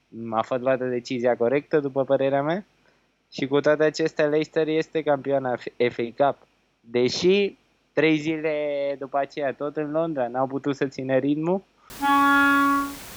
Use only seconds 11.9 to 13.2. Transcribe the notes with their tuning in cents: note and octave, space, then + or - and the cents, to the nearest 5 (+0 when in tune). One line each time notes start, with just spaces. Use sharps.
C#4 +20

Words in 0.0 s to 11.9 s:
A fost luată decizia corectă, după părerea mea. Și cu toate acestea, Leicester este campion FA Cup. Deși trei zile după aceea, tot în Londra, n-au putut să țină ritmul,